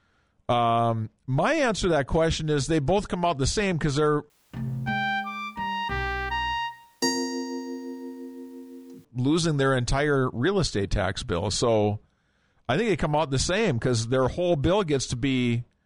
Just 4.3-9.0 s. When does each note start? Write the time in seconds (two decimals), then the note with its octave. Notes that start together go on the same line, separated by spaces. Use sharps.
4.53 A1 C3
4.87 G#3 G5
5.26 D6
5.57 G3 A#5
5.89 B1 G4
6.31 A#5
7.02 C4 F4 A#4 A#5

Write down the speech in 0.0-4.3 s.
Um, my answer to that question is they both come out the same because they're